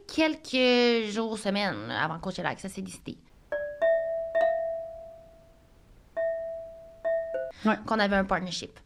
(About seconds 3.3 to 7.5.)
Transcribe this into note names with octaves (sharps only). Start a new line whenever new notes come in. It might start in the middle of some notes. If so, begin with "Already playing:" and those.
D5
E5
E5
F5
E5
E5
C5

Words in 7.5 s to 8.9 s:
Ouais. Qu'on avait un partnership.